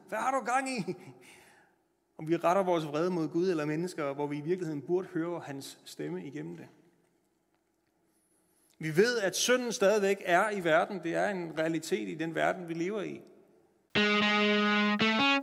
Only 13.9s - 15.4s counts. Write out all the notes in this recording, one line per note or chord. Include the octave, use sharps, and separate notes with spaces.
G#3
G#3
A3
C#4